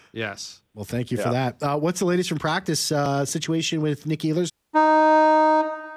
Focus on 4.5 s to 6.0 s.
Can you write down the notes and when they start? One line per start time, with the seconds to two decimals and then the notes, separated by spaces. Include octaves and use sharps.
4.74 D#4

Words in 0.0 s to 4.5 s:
Yes. Well, thank you for that. Uh, what's the latest from practice uh, situation with Nick Ehlers?